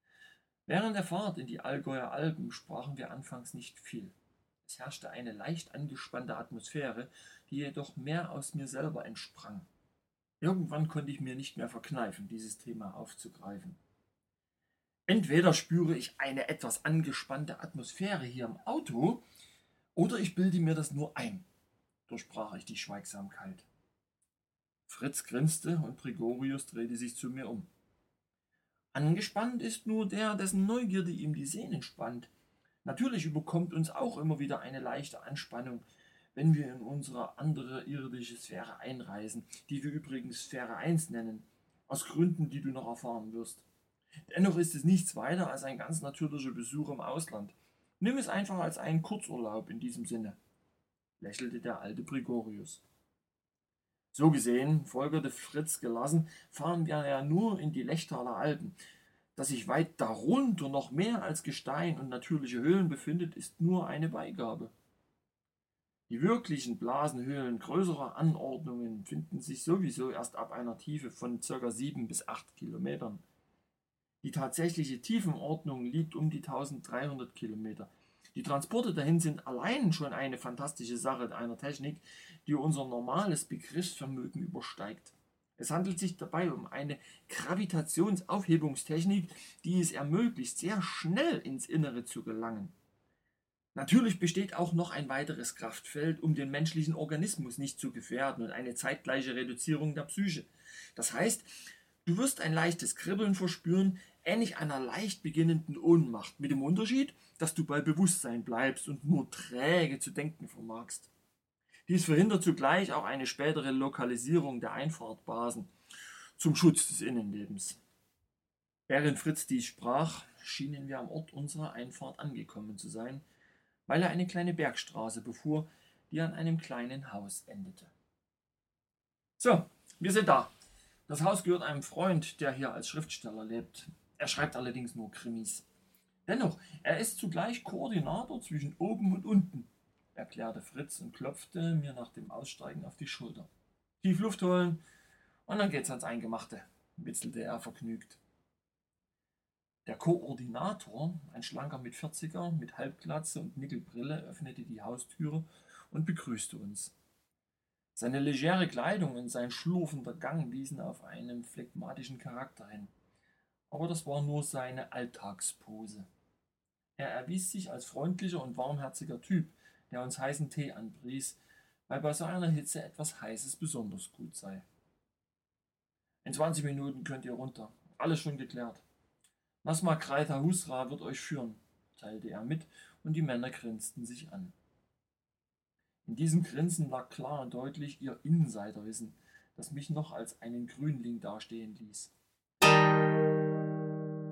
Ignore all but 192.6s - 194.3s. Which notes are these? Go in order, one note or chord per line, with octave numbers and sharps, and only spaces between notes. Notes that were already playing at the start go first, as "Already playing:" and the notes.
D#3 G3 D#5 A5 A#5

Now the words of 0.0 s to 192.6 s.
Während der Fahrt in die Allgäuer Alpen sprachen wir anfangs nicht viel. Es herrschte eine leicht angespannte Atmosphäre, die jedoch mehr aus mir selber entsprang. Irgendwann konnte ich mir nicht mehr verkneifen, dieses Thema aufzugreifen. Entweder spüre ich eine etwas angespannte Atmosphäre hier im Auto, oder ich bilde mir das nur ein, durchbrach ich die Schweigsamkeit. Fritz grinste und Gregorius drehte sich zu mir um. Angespannt ist nur der, dessen Neugierde ihm die Sehnen spannt. Natürlich überkommt uns auch immer wieder eine leichte Anspannung, wenn wir in unsere andere irdische Sphäre einreisen, die wir übrigens Sphäre 1 nennen, aus Gründen, die du noch erfahren wirst. Dennoch ist es nichts weiter als ein ganz natürlicher Besuch im Ausland. Nimm es einfach als einen Kurzurlaub in diesem Sinne, lächelte der alte Brigorius. So gesehen, folgerte Fritz gelassen, fahren wir ja nur in die Lechtaler Alpen. Dass sich weit darunter noch mehr als Gestein und natürliche Höhlen befindet, ist nur eine Beigabe. Die wirklichen Blasenhöhlen größerer Anordnungen finden sich sowieso erst ab einer Tiefe von ca. 7 bis 8 Kilometern. Die tatsächliche Tiefenordnung liegt um die 1300 Kilometer. Die Transporte dahin sind allein schon eine fantastische Sache einer Technik, die unser normales Begriffsvermögen übersteigt. Es handelt sich dabei um eine Gravitationsaufhebungstechnik, die es ermöglicht, sehr schnell ins Innere zu gelangen. Natürlich besteht auch noch ein weiteres Kraftfeld, um den menschlichen Organismus nicht zu gefährden und eine zeitgleiche Reduzierung der Psyche. Das heißt, Du wirst ein leichtes Kribbeln verspüren, ähnlich einer leicht beginnenden Ohnmacht, mit dem Unterschied, dass du bei Bewusstsein bleibst und nur träge zu denken vermagst. Dies verhindert zugleich auch eine spätere Lokalisierung der Einfahrtbasen zum Schutz des Innenlebens. Während Fritz dies sprach, schienen wir am Ort unserer Einfahrt angekommen zu sein, weil er eine kleine Bergstraße befuhr, die an einem kleinen Haus endete. So, wir sind da. Das Haus gehört einem Freund, der hier als Schriftsteller lebt. Er schreibt allerdings nur Krimis. Dennoch, er ist zugleich Koordinator zwischen oben und unten, erklärte Fritz und klopfte mir nach dem Aussteigen auf die Schulter. Tief Luft holen und dann geht's ans Eingemachte, witzelte er vergnügt. Der Koordinator, ein schlanker mit 40er, mit Halbglatze und Nickelbrille, öffnete die Haustüre und begrüßte uns. Seine legere Kleidung und sein schlurfender Gang wiesen auf einen phlegmatischen Charakter hin. Aber das war nur seine Alltagspose. Er erwies sich als freundlicher und warmherziger Typ, der uns heißen Tee anpries, weil bei so einer Hitze etwas Heißes besonders gut sei. In 20 Minuten könnt ihr runter. Alles schon geklärt. Nasma Kreiter Husra wird euch führen, teilte er mit, und die Männer grinsten sich an. In diesem Grinsen lag klar und deutlich ihr Insiderwissen, das mich noch als einen Grünling dastehen ließ.